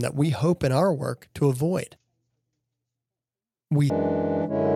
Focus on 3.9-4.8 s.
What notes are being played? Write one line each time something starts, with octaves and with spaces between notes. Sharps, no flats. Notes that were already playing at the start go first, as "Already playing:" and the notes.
Already playing: F#2 E3 G#3 D4
F#2 D3 G#3 C#4 E4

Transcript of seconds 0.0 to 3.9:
that we hope in our work to avoid. We